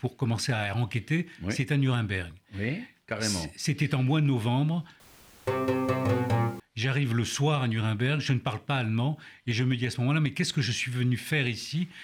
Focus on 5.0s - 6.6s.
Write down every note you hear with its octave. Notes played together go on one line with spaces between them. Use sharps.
C3
C3
C3
A#2
B2
A#2